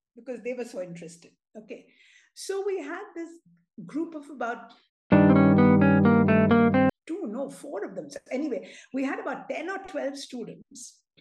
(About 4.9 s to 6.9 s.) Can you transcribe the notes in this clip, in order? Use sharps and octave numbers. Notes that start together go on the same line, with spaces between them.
G2 D#3 G3 D4
C4
C#4
B3
C#4
A#3
A3
A#3
C4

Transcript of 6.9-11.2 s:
two, no, four of them. So anyway, we had about 10 or 12 students